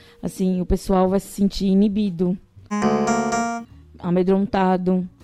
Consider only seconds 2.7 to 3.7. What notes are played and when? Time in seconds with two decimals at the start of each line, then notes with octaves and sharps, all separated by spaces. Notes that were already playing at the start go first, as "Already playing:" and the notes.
Already playing: G#3
2.82 D2
3.07 A#3
3.32 A#3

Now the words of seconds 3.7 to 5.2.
amedrontado,